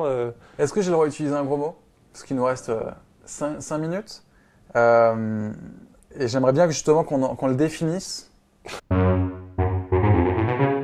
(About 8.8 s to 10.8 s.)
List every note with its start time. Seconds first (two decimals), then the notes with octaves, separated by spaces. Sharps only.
8.90 F#2
9.58 F#2
9.92 F#2
10.03 G#2
10.14 F2
10.25 F#2
10.37 A2
10.48 B2
10.59 C#3